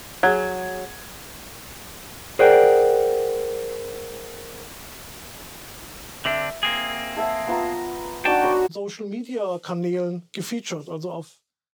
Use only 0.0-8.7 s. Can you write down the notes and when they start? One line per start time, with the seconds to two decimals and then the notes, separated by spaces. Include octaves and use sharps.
0.23 F#3 G#4 G#6
2.39 G#4 A#4 C5 D5 F#5 G5
6.25 D3 C4 D4 E5
6.63 A#3 C4 G#4
7.17 A4 E5 F#5
7.47 B3 F4 A#5
8.25 D4 D#4 F#4 D5 G5 A5
8.44 A#4 C#5 B5